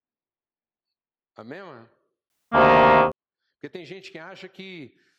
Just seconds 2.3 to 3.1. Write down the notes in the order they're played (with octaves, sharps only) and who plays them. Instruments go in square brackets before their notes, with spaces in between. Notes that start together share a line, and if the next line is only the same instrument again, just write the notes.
[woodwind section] D2 C3 D#3 A#3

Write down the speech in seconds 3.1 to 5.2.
Porque tem gente que acha que